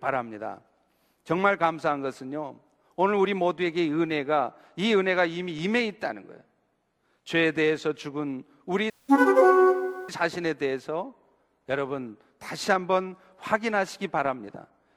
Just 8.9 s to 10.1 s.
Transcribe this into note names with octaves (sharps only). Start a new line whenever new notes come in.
C#4
B4
G4
C5
F#4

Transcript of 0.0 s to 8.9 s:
바랍니다. 정말 감사한 것은요. 오늘 우리 모두에게 은혜가 이 은혜가 이미 임해 있다는 거예요. 죄에 대해서 죽은 우리